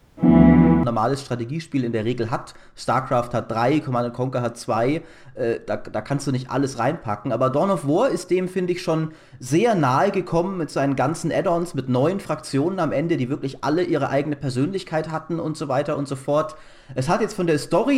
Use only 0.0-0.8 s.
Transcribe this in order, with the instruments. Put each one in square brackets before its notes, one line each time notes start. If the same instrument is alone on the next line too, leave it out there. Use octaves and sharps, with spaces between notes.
[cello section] D2 E3 [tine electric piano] F3 B3 D4